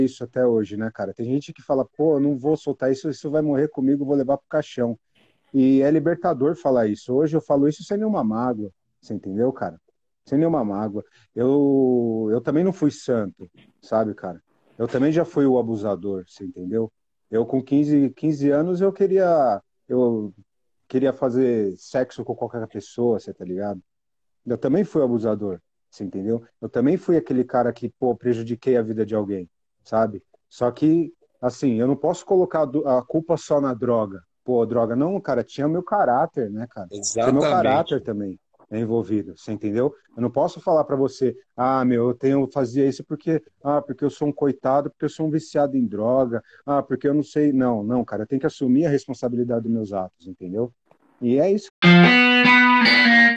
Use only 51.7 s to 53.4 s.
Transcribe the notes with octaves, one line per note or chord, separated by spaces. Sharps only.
F3
B3
B3
A#3
B3
A#3